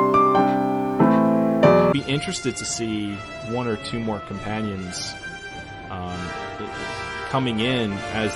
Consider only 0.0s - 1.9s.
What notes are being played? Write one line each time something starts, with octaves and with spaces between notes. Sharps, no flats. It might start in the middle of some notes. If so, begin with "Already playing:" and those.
Already playing: C3 G3 D4 C6
D6
C3 G3 D4 G5
A2 E3 A3 C4
E2 B2 F#3 D5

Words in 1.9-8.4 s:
be interested to see one or two more companions um, coming in as